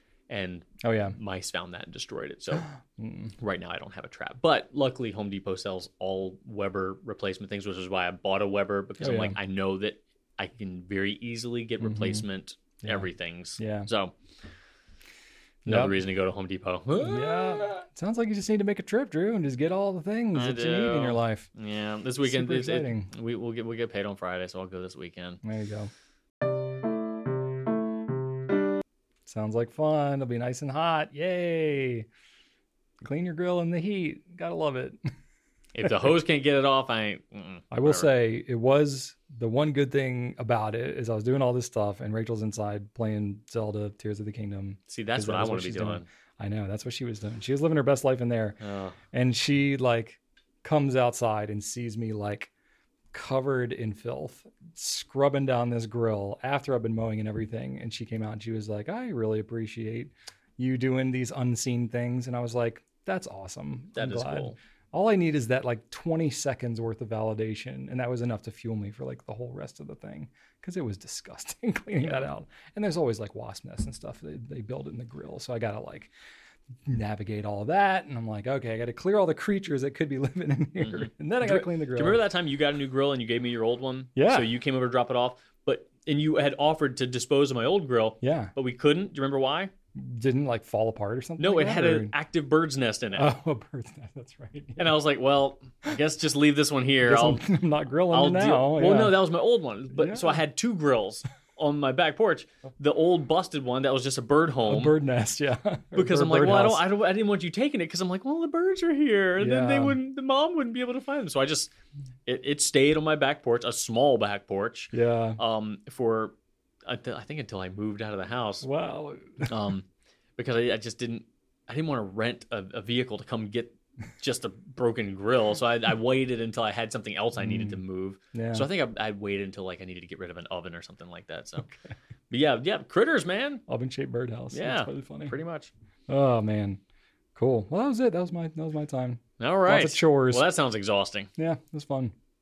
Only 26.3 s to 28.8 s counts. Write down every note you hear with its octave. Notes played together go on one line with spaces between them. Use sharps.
C3 D5
A3 E4
C3
A3 E4
C3
G3 D4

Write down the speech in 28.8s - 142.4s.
Sounds like fun. It'll be nice and hot. Yay! Clean your grill in the heat. Gotta love it. If the hose can't get it off, I ain't. I will whatever. say it was the one good thing about it is I was doing all this stuff and Rachel's inside playing Zelda Tears of the Kingdom. See, that's what that I want to be she's doing. I know that's what she was doing. She was living her best life in there, Oh, and she like comes outside and sees me like covered in filth, scrubbing down this grill after I've been mowing and everything. And she came out and she was like, "I really appreciate you doing these unseen things," and I was like, "That's awesome. That I'm is glad." cool. All I need is that like 20 seconds worth of validation, and that was enough to fuel me for like the whole rest of the thing because it was disgusting cleaning that out. And there's always like wasp nests and stuff they, they build it in the grill, so I gotta like navigate all that. And I'm like, okay, I got to clear all the creatures that could be living in here, and then I got to clean the grill. Mm-hmm. Do you remember that time you got a new grill and you gave me your old one? Yeah. So you came over to drop it off, but and you had offered to dispose of my old grill, Yeah, but we couldn't. Do you remember why? Didn't like fall apart or something. No, like it had or- an active bird's nest in it. oh a bird's nest. That's right. and I was like, well, I guess just leave this one here. I'll, I'm, I'm not grilling I'll now. deal. Well, yeah. no, that was my old one. But so I had two grills on my back porch. The old busted one that was just a bird home. a bird nest. Yeah, because I'm like, well, I don't. I don't, I didn't want you taking it because I'm like, well, the birds are here, and then they wouldn't, the mom wouldn't be able to find them. So I just, it, it stayed on my back porch, a small back porch, yeah. um, for, I think until I moved out of the house, Wow. um, because I, I just didn't, I didn't want to rent a, a vehicle to come get just a broken grill. So I, I waited until I had something else I needed to move. Mm. Yeah. So I think I, I waited until like I needed to get rid of an oven or something like that. So, but yeah, yeah, critters, man. Oven shaped birdhouse. Yeah, That's really funny. Pretty much. Oh man, cool. Well, that was it. That was my that was my time. All right. Lots of chores. Well, that sounds exhausting. Yeah, it was fun.